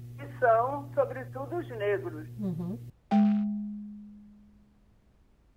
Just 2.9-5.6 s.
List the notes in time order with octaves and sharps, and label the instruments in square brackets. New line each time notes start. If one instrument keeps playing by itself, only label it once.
[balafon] G#3 G5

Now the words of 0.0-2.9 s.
que são, sobretudo, os negros. Uhum.